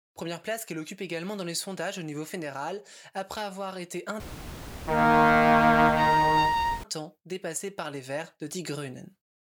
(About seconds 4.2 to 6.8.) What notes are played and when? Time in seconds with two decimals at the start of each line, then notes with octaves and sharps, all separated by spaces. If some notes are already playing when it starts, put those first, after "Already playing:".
4.89 D#3 A#3
5.98 A#5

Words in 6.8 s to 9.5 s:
temps dépassée par les Verts de Die Grünen.